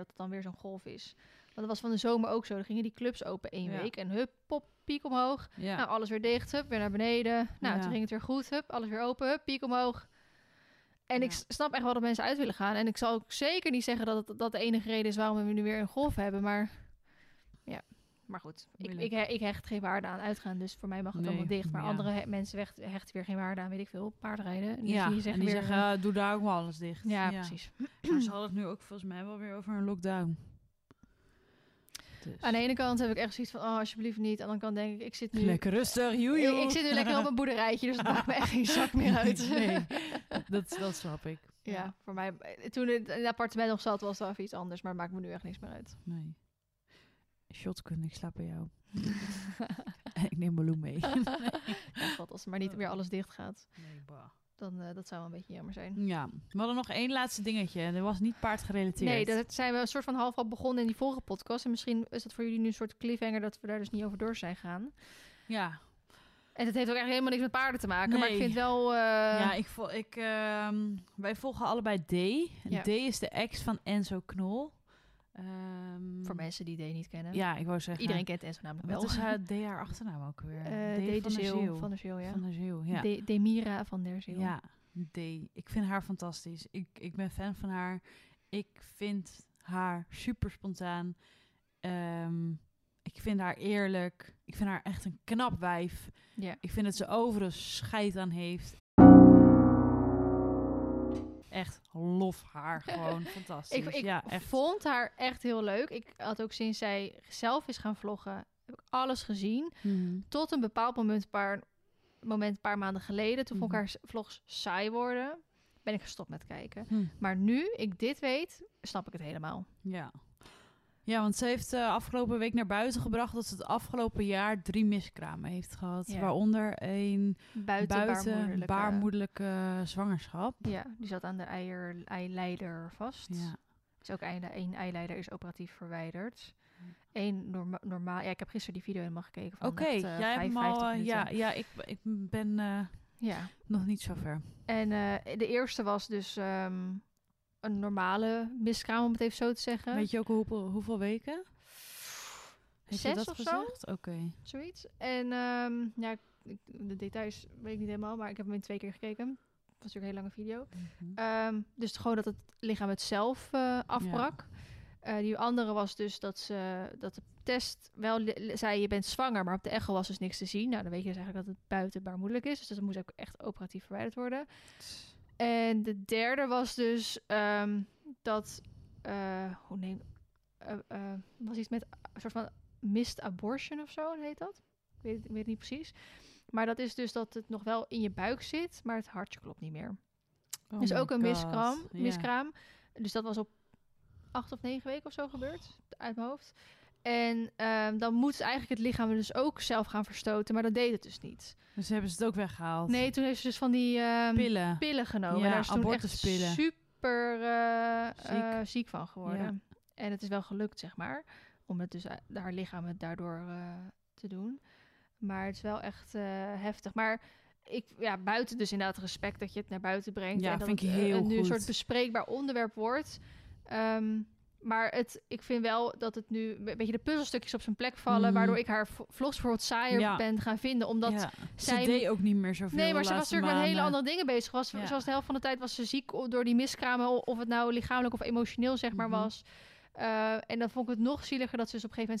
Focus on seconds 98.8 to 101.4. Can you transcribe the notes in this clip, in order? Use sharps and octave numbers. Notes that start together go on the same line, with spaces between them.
B1 F#2 C4 F#5